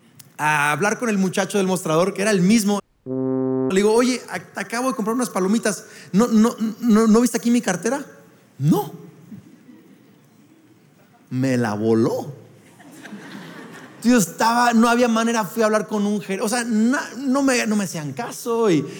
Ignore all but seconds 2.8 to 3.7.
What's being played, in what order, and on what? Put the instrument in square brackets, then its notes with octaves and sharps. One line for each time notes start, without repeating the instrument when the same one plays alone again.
[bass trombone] C3